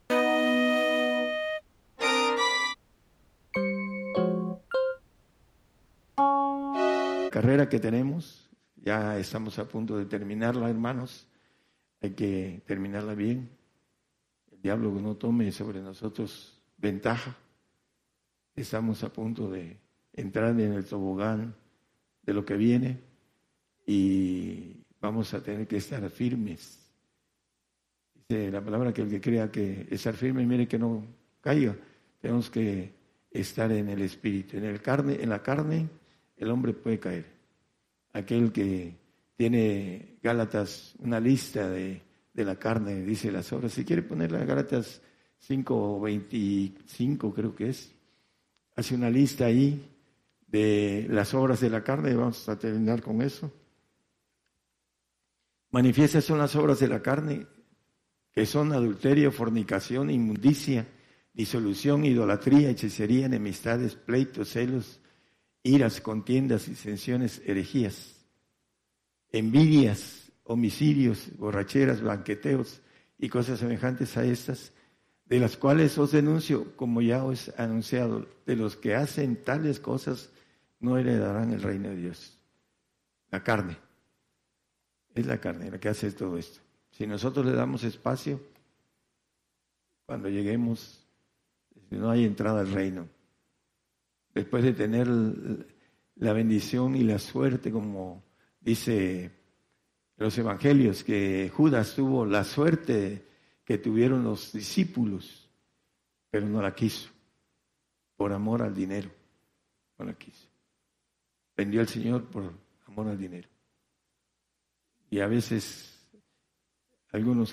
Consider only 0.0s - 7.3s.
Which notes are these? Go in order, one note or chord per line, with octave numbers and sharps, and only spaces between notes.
B3 D#4 D#5
C4 D4 A#4 A#5 D#6 D7
B5 D6 B6
G3 C5 C6 C#7
F3 G#3 F#4 C5 C#5
C5 F6
C#4
F#4 D#5 E5